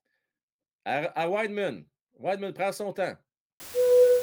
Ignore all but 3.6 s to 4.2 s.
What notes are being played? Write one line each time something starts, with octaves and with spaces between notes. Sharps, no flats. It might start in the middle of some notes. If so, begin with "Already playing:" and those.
B4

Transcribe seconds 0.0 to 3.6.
à, à Wideman. Wideman prend son temps.